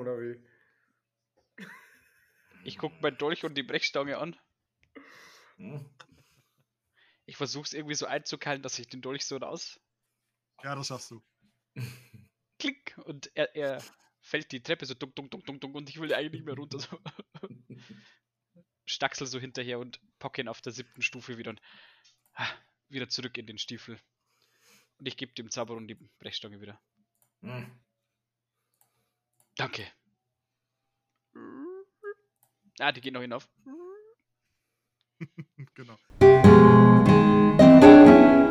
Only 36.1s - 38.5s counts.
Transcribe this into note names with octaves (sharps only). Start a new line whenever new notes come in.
C3 F#4 G4
B2 F3 G#3
D#3 G#3
E3 C4 D#5
D4 G#4 C#5 F#5 G5
B3 C#4 E4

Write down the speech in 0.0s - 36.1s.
oder wie? ich gucke mein Dolch und die Brechstange an. Hm. Ich versuche es irgendwie so einzukeilen, dass ich den Dolch so raus. Ja, das schaffst du. Klick! Und er, er fällt die Treppe so dunk, dunk, dunk, dunk, dunk und ich will eigentlich nicht mehr runter. So. Staxel so hinterher und pocke ihn auf der siebten Stufe wieder und ah, wieder zurück in den Stiefel. Und ich gebe dem Zaberon die Brechstange wieder. Hm. Danke. Ah, die geht noch hinauf. genau.